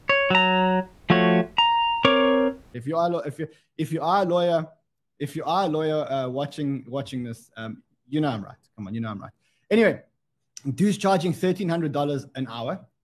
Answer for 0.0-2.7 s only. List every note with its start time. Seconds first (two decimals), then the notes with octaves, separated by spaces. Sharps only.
0.09 C#5
0.30 F#3 A#5
1.10 F3 A3 F#4 C#5
1.58 A#5
2.05 C4 A#4 C#5 C#6 D6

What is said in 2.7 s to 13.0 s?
If you are if you if you are a lawyer, if you are a lawyer uh, watching watching this, um, you know I'm right. Come on, you know I'm right. Anyway, dude's charging thirteen hundred dollars an hour